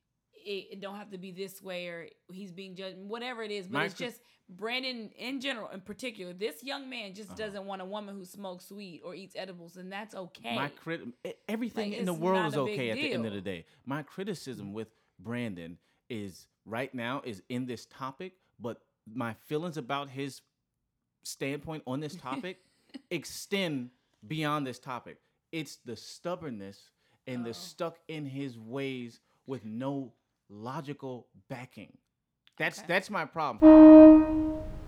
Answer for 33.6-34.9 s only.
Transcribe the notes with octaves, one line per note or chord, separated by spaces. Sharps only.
D#4